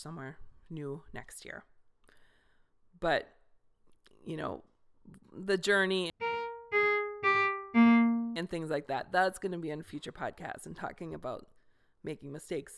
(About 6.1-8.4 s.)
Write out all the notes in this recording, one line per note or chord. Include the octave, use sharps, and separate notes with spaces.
A#4
G#4
G4
A#3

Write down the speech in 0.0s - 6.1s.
somewhere new next year. But you know, the journey